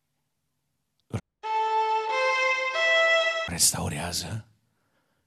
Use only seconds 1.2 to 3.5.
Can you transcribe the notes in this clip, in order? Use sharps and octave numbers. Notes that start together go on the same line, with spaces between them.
A4
C5
E5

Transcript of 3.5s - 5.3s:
restaurează